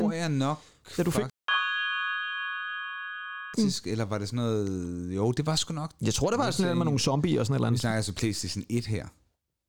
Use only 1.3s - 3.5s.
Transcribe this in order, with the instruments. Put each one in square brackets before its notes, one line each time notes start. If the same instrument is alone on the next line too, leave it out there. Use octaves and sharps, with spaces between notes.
[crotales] C#6 D#6 F#6 G#6 G7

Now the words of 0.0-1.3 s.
det tror jeg nok, da du fik den?